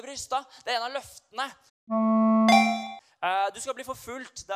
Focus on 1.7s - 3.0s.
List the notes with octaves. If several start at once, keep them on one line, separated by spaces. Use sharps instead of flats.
A3
F5 G5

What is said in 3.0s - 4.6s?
Uh, du skal bli forfulgt. Det